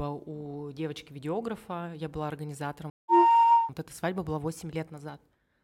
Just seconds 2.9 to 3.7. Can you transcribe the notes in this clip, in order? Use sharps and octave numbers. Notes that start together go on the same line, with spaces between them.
F4 A#5